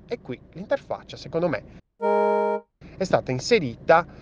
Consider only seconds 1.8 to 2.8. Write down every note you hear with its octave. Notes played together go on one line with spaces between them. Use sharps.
G#3 A#4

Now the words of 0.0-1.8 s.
E qui l'interfaccia, secondo me,